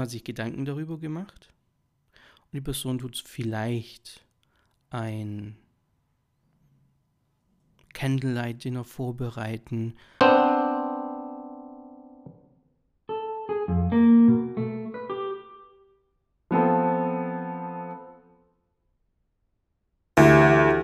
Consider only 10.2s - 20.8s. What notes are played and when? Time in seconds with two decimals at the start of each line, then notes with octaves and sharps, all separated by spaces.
10.21 B3 C4 D4 C5
13.09 A4
13.49 G#4
13.68 F2
13.92 A#3
14.28 B2
14.57 A3
14.94 B4
15.10 G4
16.51 F3 B3 C4 A4
20.17 D2 E3 E4 G4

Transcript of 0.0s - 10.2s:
hat sich Gedanken darüber gemacht. Und die Person tut vielleicht ein Candlelight-Dinner vorbereiten,